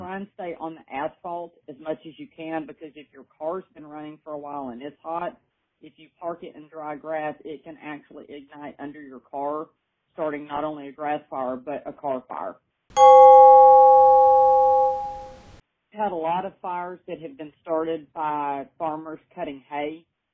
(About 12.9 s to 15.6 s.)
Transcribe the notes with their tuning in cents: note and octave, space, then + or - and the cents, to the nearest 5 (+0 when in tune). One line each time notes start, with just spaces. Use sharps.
C5 -15 G#5 -20 C#6 +0